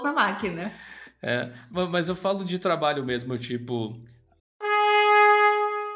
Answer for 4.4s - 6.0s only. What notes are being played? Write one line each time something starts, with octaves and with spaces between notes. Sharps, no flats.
G#4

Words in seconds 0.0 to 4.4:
na máquina. É, mas eu falo de trabalho mesmo, tipo,